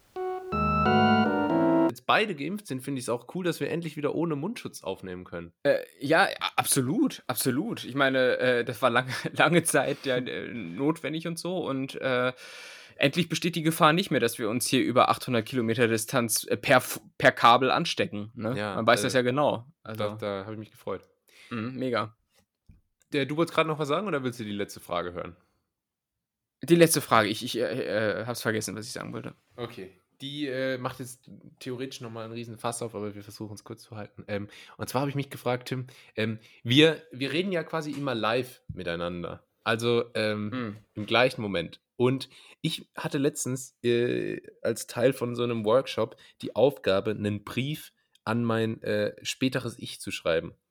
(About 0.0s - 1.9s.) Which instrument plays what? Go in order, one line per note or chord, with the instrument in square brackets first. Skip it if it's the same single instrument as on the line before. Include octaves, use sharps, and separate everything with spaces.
[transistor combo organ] F#4
D#2 G#3 E6
G#2 A3 F#4 B4 F#5 F6
D4 A#4
E3 C4 C#4 E4 A#4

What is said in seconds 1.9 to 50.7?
jetzt beide geimpft sind, finde ich es auch cool, dass wir endlich wieder ohne Mundschutz aufnehmen können. Äh, ja, absolut, absolut. Ich meine, äh, das war lange, lange Zeit ja äh, notwendig und so und endlich besteht die Gefahr nicht mehr, dass wir uns hier über 800 Kilometer Distanz per, per Kabel anstecken. Ne? Ja, Man weiß das ja genau. Also, da, da habe ich mich gefreut. Mhm, mega. Der, du wolltest gerade noch was sagen oder willst du die letzte Frage hören? Die letzte Frage. Ich, ich äh, äh habe es vergessen, was ich sagen wollte. Okay. Die äh, macht jetzt theoretisch nochmal einen riesen Fass auf, aber wir versuchen es kurz zu halten. Ähm, und zwar habe ich mich gefragt, Tim, ähm, wir, wir reden ja quasi immer live miteinander. Also ähm, hm. im gleichen Moment. Und ich hatte letztens äh, als Teil von so einem Workshop die Aufgabe, einen Brief an mein äh, späteres Ich zu schreiben.